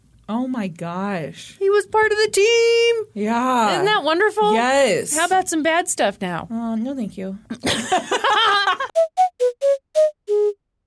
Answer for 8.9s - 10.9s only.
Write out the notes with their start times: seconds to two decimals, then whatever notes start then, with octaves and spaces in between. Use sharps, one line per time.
8.96 E5
9.18 F#5
9.40 B4
9.62 C#5
9.96 D#5
10.28 G#4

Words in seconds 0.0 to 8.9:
Oh my gosh. He was part of the team. Yeah. Isn't that wonderful? Yes. How about some bad stuff now? Oh, no, thank you.